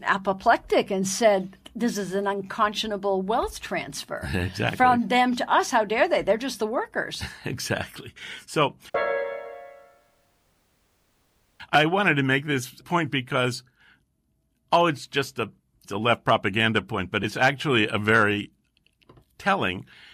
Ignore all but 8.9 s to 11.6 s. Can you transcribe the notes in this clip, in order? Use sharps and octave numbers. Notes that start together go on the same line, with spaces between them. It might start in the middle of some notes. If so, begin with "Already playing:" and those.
A#4 C#5 D5 E5 F5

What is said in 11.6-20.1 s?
I wanted to make this point because, oh, it's just a, it's a left propaganda point, but it's actually a very telling.